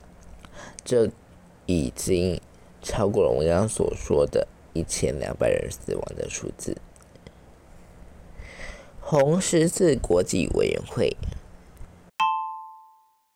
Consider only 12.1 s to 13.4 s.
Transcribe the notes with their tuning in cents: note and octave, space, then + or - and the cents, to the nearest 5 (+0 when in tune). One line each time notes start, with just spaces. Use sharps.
A5 +0 C6 +0